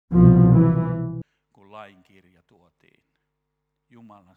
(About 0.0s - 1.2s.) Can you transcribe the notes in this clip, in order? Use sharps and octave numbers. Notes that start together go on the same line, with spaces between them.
C2 B2 F3
E3